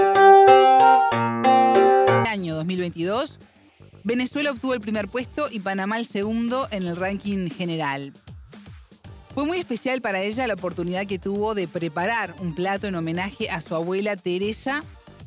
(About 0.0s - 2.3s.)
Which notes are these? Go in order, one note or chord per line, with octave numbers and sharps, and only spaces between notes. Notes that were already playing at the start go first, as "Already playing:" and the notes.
Already playing: G3
G4
C4
A#4
A#2
C4
G3
A#2